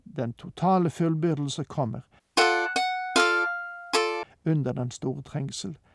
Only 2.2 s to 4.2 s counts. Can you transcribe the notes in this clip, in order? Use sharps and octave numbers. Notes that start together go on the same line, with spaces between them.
F4 A4 D5 F#5
F#5
F4 A4 D5 F5
F4 A4 D5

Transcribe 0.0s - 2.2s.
den totale fullbyrdelse kommer